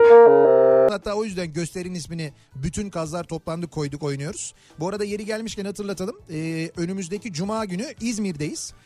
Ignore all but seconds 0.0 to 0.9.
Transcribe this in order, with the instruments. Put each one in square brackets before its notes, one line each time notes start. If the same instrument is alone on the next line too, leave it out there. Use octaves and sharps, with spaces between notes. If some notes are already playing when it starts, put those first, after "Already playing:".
Already playing: [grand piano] A#4
[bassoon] A#3
C#3
C3